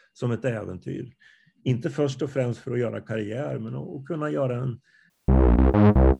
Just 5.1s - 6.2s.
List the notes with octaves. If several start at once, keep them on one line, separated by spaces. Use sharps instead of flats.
C2
A#1
C2
G#2
C2